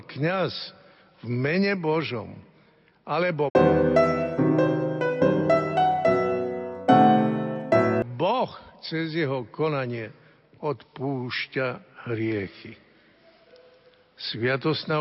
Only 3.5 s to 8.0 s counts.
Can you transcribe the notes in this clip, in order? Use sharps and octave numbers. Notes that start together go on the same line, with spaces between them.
E2 D#3 G3 B3 C5
E5
C3 D#3 F#3
C5
B4
F#2 D#3 G3 C5
E5
F#5
F#2 F#3 B3 E5
C3 D#3 A3 C4 F#5
A2 F#3 B3 E5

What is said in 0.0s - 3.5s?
kňaz v mene Božom, alebo